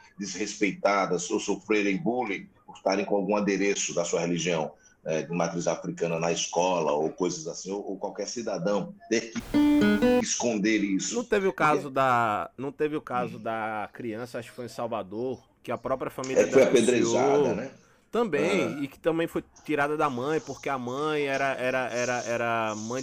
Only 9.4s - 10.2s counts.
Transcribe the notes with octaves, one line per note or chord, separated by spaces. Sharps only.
D4
G#3
B3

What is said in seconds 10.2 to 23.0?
esconder isso. Não teve o caso Porque... da, não teve o caso hum. da criança, acho que foi em Salvador, que a própria família é, foi apedrejada, né? Também, ah. e que também foi tirada da mãe, porque a mãe era, era, era, era mãe